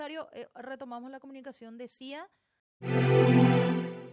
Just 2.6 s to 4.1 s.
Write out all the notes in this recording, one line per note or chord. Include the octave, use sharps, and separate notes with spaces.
C3 F3 B3 G4 A4 B4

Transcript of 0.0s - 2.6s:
Eh, retomamos la comunicación. Decía